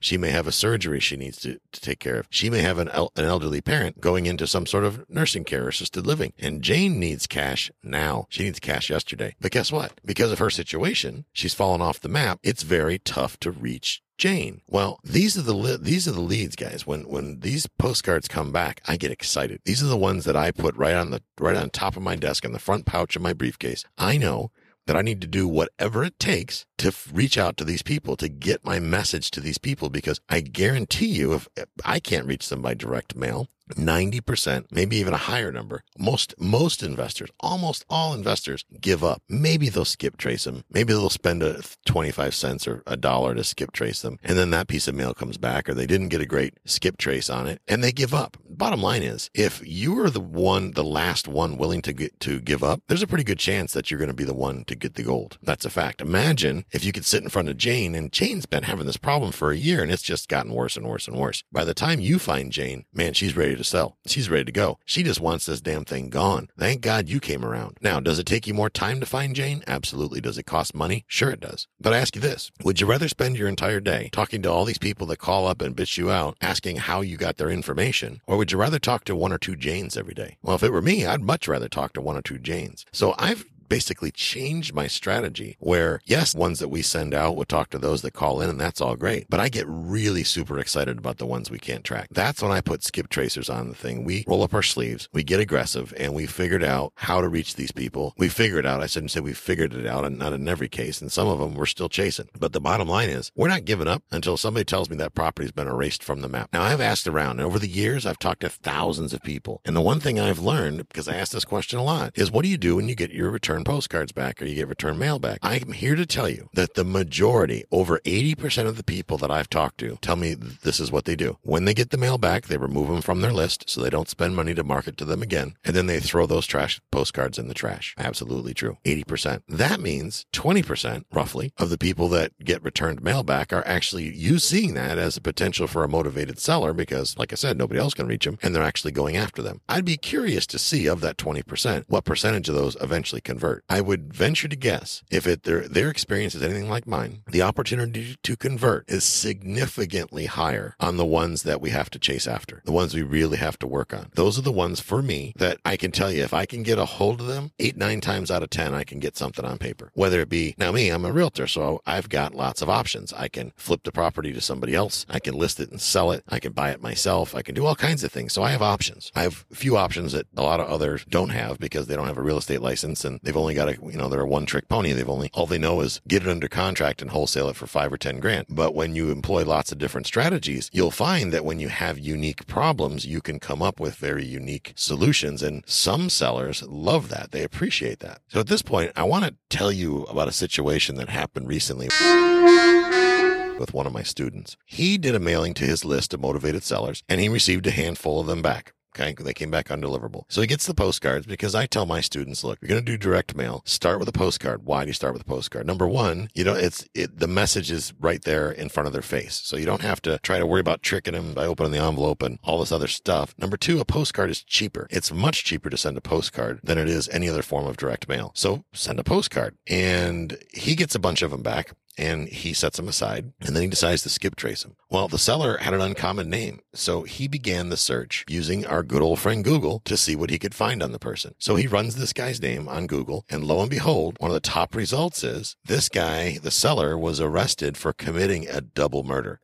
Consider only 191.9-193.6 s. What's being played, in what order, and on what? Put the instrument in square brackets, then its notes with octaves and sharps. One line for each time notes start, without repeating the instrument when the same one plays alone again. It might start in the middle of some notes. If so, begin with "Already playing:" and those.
Already playing: [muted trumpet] D#4
[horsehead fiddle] F4
[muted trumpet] A#3
[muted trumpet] B3 [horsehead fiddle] F#4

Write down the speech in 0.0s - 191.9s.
She may have a surgery she needs to, to take care of. She may have an, el- an elderly parent going into some sort of nursing care or assisted living. And Jane needs cash now. She needs cash yesterday. But guess what? Because of her situation, she's fallen off the map. It's very tough to reach Jane. Well, these are the li- these are the leads, guys. When when these postcards come back, I get excited. These are the ones that I put right on the right on top of my desk in the front pouch of my briefcase. I know that I need to do whatever it takes to reach out to these people, to get my message to these people, because I guarantee you, if I can't reach them by direct mail, 90%, maybe even a higher number. Most, most investors, almost all investors give up. Maybe they'll skip trace them. Maybe they'll spend a 25 cents or a dollar to skip trace them. And then that piece of mail comes back or they didn't get a great skip trace on it and they give up. Bottom line is if you are the one, the last one willing to get to give up, there's a pretty good chance that you're going to be the one to get the gold. That's a fact. Imagine if you could sit in front of Jane and Jane's been having this problem for a year and it's just gotten worse and worse and worse. By the time you find Jane, man, she's ready to sell. She's ready to go. She just wants this damn thing gone. Thank God you came around. Now, does it take you more time to find Jane? Absolutely. Does it cost money? Sure it does. But I ask you this. Would you rather spend your entire day talking to all these people that call up and bitch you out, asking how you got their information? Or would you rather talk to one or two Janes every day? Well, if it were me, I'd much rather talk to one or two Janes. So I've basically changed my strategy where yes, ones that we send out, we'll talk to those that call in and that's all great. But I get really super excited about the ones we can't track. That's when I put skip tracers on the thing. We roll up our sleeves, we get aggressive and we figured out how to reach these people. We figured out, I shouldn't say we figured it out and not in every case. And some of them we're still chasing. But the bottom line is we're not giving up until somebody tells me that property's been erased from the map. Now I've asked around and over the years, I've talked to thousands of people. And the one thing I've learned, because I ask this question a lot, is what do you do when you get your return postcards back or you get return mail back? I'm here to tell you that the majority, over 80% of the people that I've talked to tell me this is what they do. When they get the mail back, they remove them from their list so they don't spend money to market to them again. And then they throw those trash postcards in the trash. Absolutely true. 80%. That means 20% roughly of the people that get returned mail back are actually you seeing that as a potential for a motivated seller because like I said, nobody else can reach them and they're actually going after them. I'd be curious to see of that 20%, what percentage of those eventually convert. I would venture to guess if it, their, their experience is anything like mine, the opportunity to convert is significantly higher on the ones that we have to chase after, the ones we really have to work on. Those are the ones for me that I can tell you if I can get a hold of them eight, nine times out of 10, I can get something on paper. Whether it be now me, I'm a realtor, so I've got lots of options. I can flip the property to somebody else. I can list it and sell it. I can buy it myself. I can do all kinds of things. So I have options. I have few options that a lot of others don't have because they don't have a real estate license and they've only got a, you know, they're a one trick pony. They've only, all they know is get it under contract and wholesale it for five or 10 grand. But when you employ lots of different strategies, you'll find that when you have unique problems, you can come up with very unique solutions. And some sellers love that. They appreciate that. So at this point, I want to tell you about a situation that happened recently